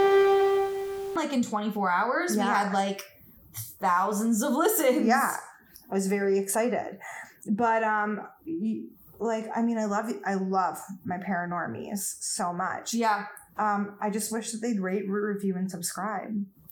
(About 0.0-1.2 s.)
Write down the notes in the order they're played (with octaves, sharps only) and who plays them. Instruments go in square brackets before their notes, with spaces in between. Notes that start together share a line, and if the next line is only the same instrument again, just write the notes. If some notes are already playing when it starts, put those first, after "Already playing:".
Already playing: [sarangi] G4